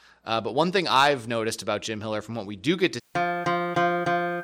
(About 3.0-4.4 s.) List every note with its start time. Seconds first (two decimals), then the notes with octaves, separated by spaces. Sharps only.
3.15 F3
3.46 F3
3.76 F3
4.06 F3